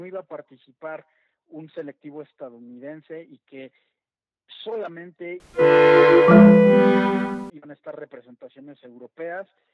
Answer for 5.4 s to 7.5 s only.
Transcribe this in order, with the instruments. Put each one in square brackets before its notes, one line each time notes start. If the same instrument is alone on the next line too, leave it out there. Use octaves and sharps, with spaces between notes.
[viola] D3 F4 [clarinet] B4
[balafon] F3 G#3
[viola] G3 B3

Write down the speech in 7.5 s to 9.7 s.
iban a estar representaciones europeas